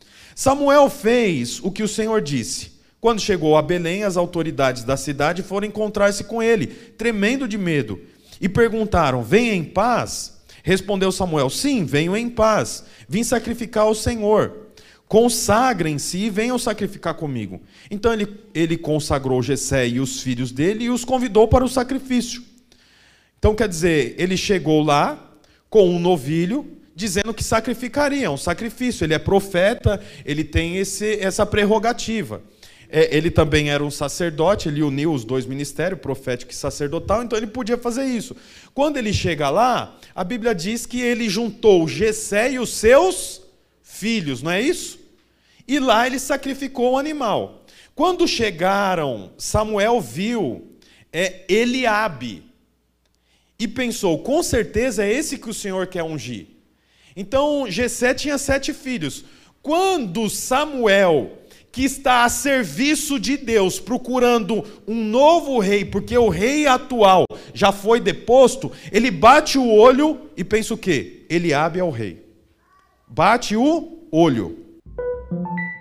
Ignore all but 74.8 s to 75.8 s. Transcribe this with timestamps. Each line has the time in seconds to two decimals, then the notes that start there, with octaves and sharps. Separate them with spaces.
74.86 G#1
74.99 B4
75.14 B1
75.31 F3
75.45 A5
75.58 B6